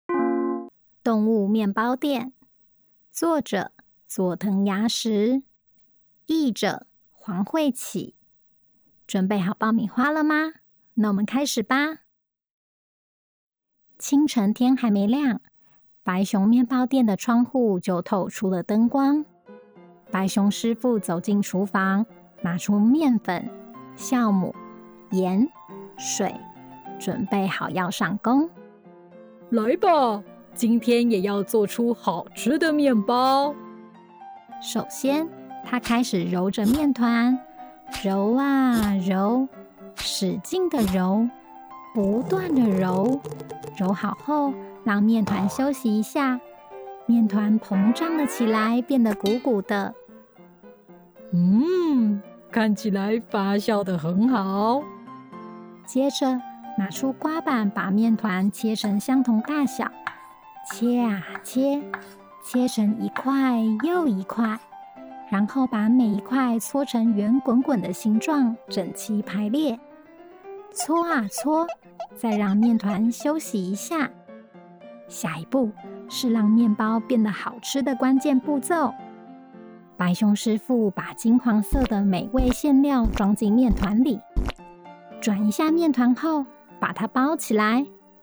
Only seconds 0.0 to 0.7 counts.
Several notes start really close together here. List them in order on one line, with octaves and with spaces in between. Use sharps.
F4 C#4 A#3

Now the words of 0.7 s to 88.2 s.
《动物面包店》，作者佐藤芽实，译者黄慧綺。准备好爆米花了吗？那我们开始吧。清晨天还没亮，白熊面包店的窗户就透出了灯光。白熊师傅走进厨房，拿出面粉、酵母、盐、水，准备好要上工。来吧，今天也要做出好吃的面包。首先，他开始揉着面团，揉啊揉，使劲的揉，不断的揉。揉好后，让面团休息一下。面团膨胀了起来，变得鼓鼓的。嗯，看起来发酵的很好。接着拿出刮板，把面团切成相同大小，切啊切，切成一块又一块，然后把每一块搓成圆滚滚的形状，整齐排列。搓啊搓，再让面团休息一下。下一步是让面包变得好吃的关键步骤。白熊师傅把金黄色的美味馅料装进面团里，转一下面团后，把它包起来。